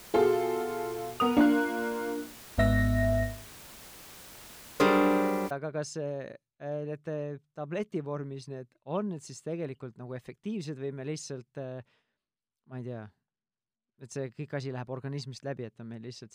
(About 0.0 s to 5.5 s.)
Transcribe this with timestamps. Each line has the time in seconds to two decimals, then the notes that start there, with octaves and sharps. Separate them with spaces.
0.14 B2 F4 F#4 G#4 A4
1.20 B3 A#4 D#6 F7
1.37 A#3 D4 F4 A#4 F#6
2.58 G#1 G#2 B3 E5 A#6
4.80 F#3 G3 D4 G#4 A#4 C5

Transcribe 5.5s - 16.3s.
aga kas äh, need äh, tableti vormis need on need siis tegelikult nagu efektiivsed või me lihtsalt ma ei tea, et see kõik asi läheb organismist läbi, et on meil lihtsalt